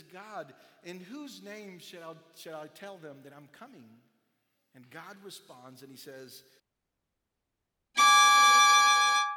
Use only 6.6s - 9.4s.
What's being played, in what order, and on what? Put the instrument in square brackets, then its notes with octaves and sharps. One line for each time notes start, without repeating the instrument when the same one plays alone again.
[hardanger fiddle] G#5 D6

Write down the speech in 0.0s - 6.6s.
God, in whose name shall, shall I tell them that I'm coming? And God responds and he says,